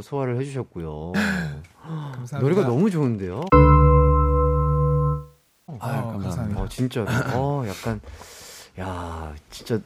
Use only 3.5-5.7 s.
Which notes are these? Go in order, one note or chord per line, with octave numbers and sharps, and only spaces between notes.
C#2 D3 B4 C6 E6